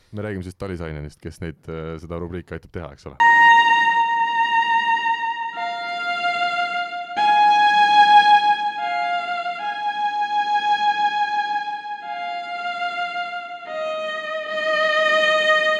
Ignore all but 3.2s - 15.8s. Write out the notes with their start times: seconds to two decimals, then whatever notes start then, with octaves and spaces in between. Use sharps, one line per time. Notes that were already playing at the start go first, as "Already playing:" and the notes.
Already playing: A#5
3.93 A#5
5.55 F5
7.17 G#5
8.80 F5
9.62 G#5
12.05 F5
13.68 D#5
14.49 D#5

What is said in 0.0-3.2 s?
me räägime siis Talisainenist, kes neid, äh, seda rubriiki aitab teha, eks ole?